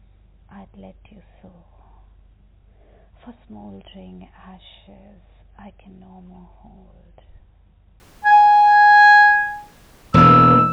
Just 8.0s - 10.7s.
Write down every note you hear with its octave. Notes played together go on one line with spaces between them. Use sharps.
G#5
E1 E3 A#3 E6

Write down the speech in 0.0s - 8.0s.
I'd let you so. For smoldering ashes I can no more hold.